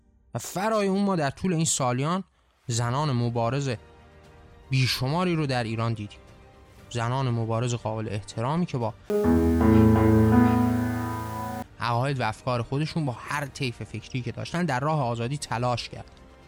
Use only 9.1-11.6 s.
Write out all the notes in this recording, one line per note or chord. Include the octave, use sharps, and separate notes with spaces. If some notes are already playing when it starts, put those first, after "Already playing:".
Already playing: G#3
E2
A2
A2
B3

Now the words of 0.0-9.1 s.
و فرای اون ما در طول این سالیان زنان مبارز بیشماری رو در ایران دیدیم. زنان مبارز قابل احترامی که با